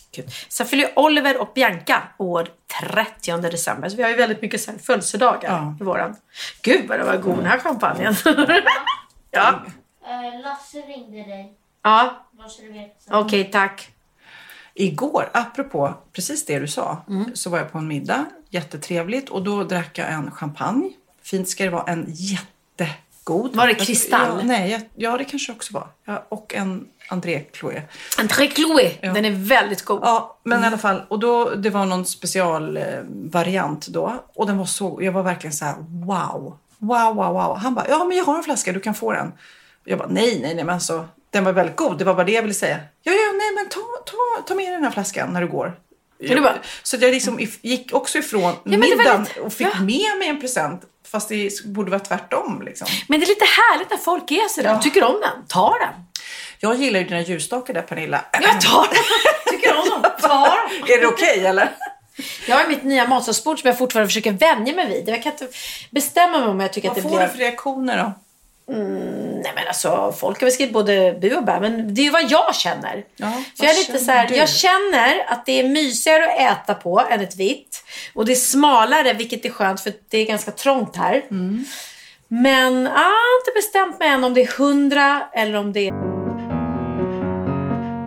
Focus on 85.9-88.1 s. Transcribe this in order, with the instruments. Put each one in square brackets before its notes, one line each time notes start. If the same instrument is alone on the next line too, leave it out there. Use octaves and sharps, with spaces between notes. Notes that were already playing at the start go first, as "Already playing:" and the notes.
Already playing: [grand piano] G2 D3 B3
F#3
A#3
E2
B2
F#3
F#2
C#3
A#3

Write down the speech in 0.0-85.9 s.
Gud. Sen fyller ju Oliver och Bianca år 30 december. Så vi har ju väldigt mycket födelsedagar Ja. i våran. Gud vad det var god den här champagnen. ja. Eh, Lasse ringde dig. Ja, okej tack. Igår, apropå precis det du sa, Mm. så var jag på en middag. Jättetrevligt. Och då drack jag en champagne. Fint ska det vara. En jättegod. Var det kristall? Ja, nej, jag- ja det kanske också var. Ja, och en André Chloé. André Chloé, den är väldigt god. Ja, men i alla fall. Och då, det var någon specialvariant eh, då. Och den var så, jag var verkligen så här: wow. Wow, wow, wow. Han bara, ja men jag har en flaska, du kan få den. Jag bara, nej, nej, nej, men alltså. Den var väldigt god, det var bara det jag ville säga. Ja, ja, nej, men ta, ta, ta med dig den här flaskan när du går. du bara- så jag liksom gick också ifrån var middagen lite- och fick ja. med mig en present. Fast det borde vara tvärtom liksom. Men det är lite härligt när folk är sådär. Ja. Tycker om den, ta den. Jag gillar ju dina ljusstakar där Pernilla. Jag tar den. Tycker om dem, ta dem. Är det okej eller? Jag har mitt nya matsalsbord som jag fortfarande försöker vänja mig vid. Jag kan inte bestämma mig om jag tycker Vad att det får blir... du för reaktioner då? Nej men alltså, folk har väl skrivit både bu och bä, men det är ju vad jag känner. Ja, för jag är lite känner så här, jag känner att det är mysigare att äta på än ett vitt. Och det är smalare, vilket är skönt för det är ganska trångt här. Mm. Men ah, jag har inte bestämt mig än om det är 100 eller om det